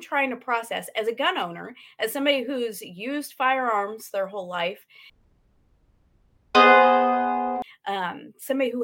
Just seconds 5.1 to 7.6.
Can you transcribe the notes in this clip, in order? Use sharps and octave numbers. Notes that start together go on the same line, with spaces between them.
B3 G#4 C5 D#5